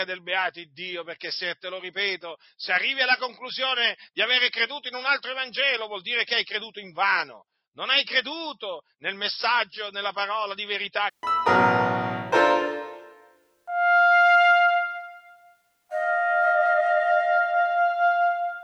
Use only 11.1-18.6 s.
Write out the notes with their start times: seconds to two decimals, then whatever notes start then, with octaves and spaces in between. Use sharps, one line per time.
11.23 B5 E6
11.46 A1 B2 F#3 A#4 D#6
12.32 D4 F4 A4 A#4 C5
13.70 F5
15.92 D#5 F5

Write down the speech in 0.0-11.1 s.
del beato Dio, perché se te lo ripeto, se arrivi alla conclusione di avere creduto in un altro Evangelo, vuol dire che hai creduto in vano. Non hai creduto nel messaggio, nella parola di verità